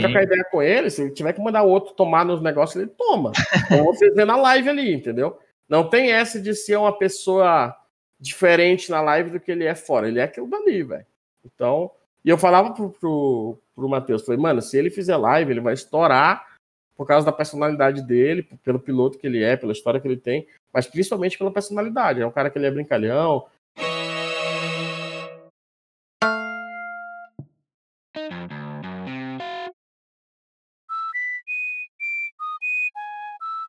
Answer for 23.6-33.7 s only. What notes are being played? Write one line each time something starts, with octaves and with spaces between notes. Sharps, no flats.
E3 C#5 D#5 E6
A3 F5
D#4
F2
D2
F#2
C3
F#4 F5
E6
B6
D#7
D7
D#6
D#7
G#5
E6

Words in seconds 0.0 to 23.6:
trocar ideia com ele, se ele tiver que mandar outro tomar nos negócios, ele toma. Ou você vê na live ali, entendeu? Não tem essa de ser uma pessoa diferente na live do que ele é fora. Ele é aquilo dali, velho. Então, e eu falava pro, pro, pro Matheus, falei, mano, se ele fizer live, ele vai estourar por causa da personalidade dele, pelo piloto que ele é, pela história que ele tem, mas principalmente pela personalidade. É um cara que ele é brincalhão,